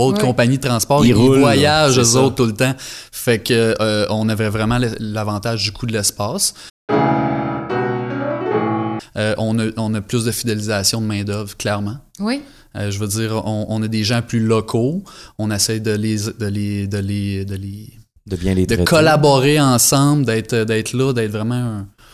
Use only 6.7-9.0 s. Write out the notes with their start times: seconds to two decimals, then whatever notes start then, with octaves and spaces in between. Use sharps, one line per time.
6.89 E1 D2 C#3 E3 G#4
7.70 C#2 B2 F#4
8.10 C#4
8.20 D4
8.30 E4
8.41 F#4
8.46 A4
8.50 B1 A2 E3 G#4